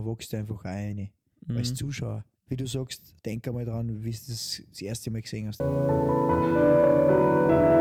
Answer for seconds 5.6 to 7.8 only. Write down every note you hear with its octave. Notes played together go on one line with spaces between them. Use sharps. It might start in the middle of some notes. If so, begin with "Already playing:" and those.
Already playing: E2 C#3 E3 B4 C#5
E2 A4 A5
B4 B5
E2 B4 B5
D4 D5
D3
C#5
F#3 B4
E2 E4 E5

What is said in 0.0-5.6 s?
wächst ja einfach auch rein. Als Mhm. Zuschauer. Wie du sagst, denk einmal dran, wie du das das erste Mal gesehen hast.